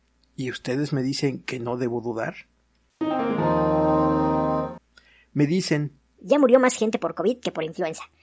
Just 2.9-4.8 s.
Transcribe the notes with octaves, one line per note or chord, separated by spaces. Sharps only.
D#4
C4
A#3
G#3
D#2 D#3 F3 C4 D#4